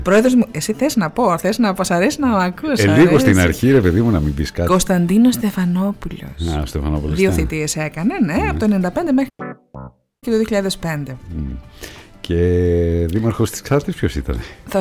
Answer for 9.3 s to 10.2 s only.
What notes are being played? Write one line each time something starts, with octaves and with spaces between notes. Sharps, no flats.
D3 F#3 B3
C2